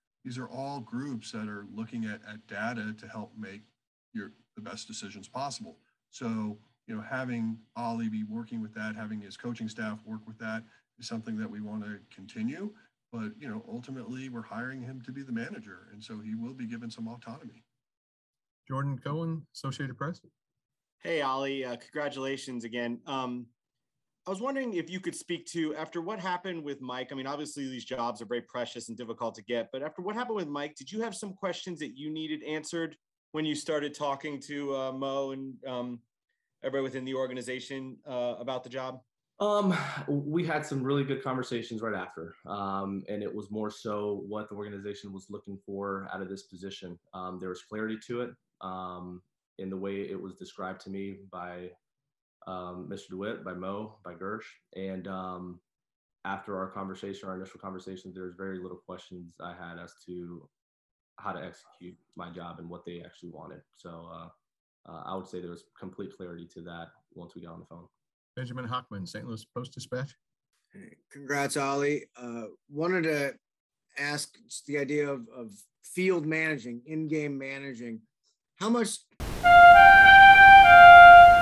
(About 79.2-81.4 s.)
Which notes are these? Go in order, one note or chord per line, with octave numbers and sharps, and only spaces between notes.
F5
G5
G5
G5
F5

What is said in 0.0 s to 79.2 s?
these are all groups that are looking at, at data to help make your the best decisions possible. So, you know, having Ollie be working with that, having his coaching staff work with that is something that we want to continue but you know ultimately we're hiring him to be the manager and so he will be given some autonomy. Jordan cohen associated press. Hey ollie uh, congratulations again. Um, i was wondering if you could speak to after what happened with mike i mean obviously these jobs are very precious and difficult to get but after what happened with mike did you have some questions that you needed answered when you started talking to uh, mo and um, everybody within the organization uh, about the job um, we had some really good conversations right after, um, and it was more so what the organization was looking for out of this position. Um, there was clarity to it um, in the way it was described to me by um, Mr. DeWitt, by Mo, by Girsch, and um, after our conversation, our initial conversations, there was very little questions I had as to how to execute my job and what they actually wanted. So uh, uh, I would say there was complete clarity to that once we got on the phone. Benjamin Hochman, St. Louis Post Dispatch. Congrats, Ollie. Uh, wanted to ask the idea of, of field managing, in-game managing. How much